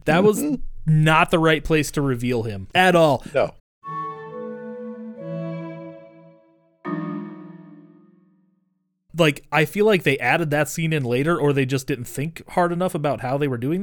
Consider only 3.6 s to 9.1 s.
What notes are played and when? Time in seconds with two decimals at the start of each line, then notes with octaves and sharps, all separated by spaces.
3.84 D#3 A4 C#6
4.30 A3 B4
5.17 E3 E4 C#5
6.85 E3 F#3 G#3 D4 D#4 F4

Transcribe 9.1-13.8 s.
Like, I feel like they added that scene in later, or they just didn't think hard enough about how they were doing